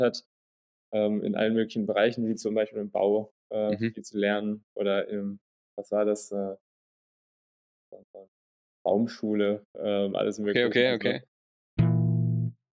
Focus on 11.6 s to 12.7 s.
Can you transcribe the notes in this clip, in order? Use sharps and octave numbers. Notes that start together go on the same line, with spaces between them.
A#2 E3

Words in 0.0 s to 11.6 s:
hat. Ähm, in allen möglichen Bereichen, wie zum Beispiel im Bau, äh, mhm. viel zu lernen oder im, was war das, äh, Baumschule, ähm, alles mögliche. Okay, okay, okay.